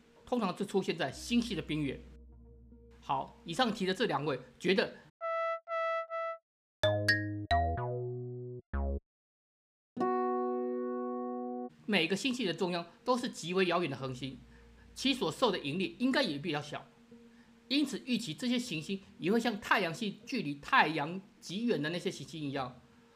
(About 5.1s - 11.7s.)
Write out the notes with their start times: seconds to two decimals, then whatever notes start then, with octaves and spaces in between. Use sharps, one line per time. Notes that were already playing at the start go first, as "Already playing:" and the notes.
5.22 E5
5.69 E5
6.11 E5
6.83 G#2 D#5
7.08 G#6 A#6
7.51 E2 F5
7.77 B2
8.73 C#2
9.97 B3 F#4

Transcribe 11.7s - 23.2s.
每个星系的中央都是极为遥远的恒星，其所受的引力应该也比较小，因此预期这些行星也会像太阳系距离太阳极远的那些行星一样，